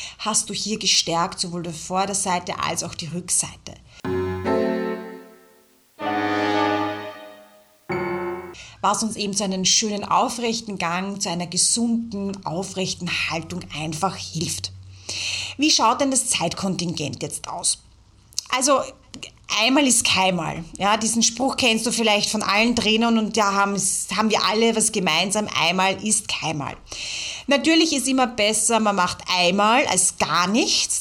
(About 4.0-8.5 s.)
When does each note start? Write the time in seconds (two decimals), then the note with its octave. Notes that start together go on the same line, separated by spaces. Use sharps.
4.05 F#2
4.44 F#3 A3 C4 A4
6.01 G#2 B3 C#4 D4 D5 D#5 F#5
7.89 F2 F#3 C#7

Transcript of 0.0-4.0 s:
hast du hier gestärkt, sowohl die Vorderseite als auch die Rückseite,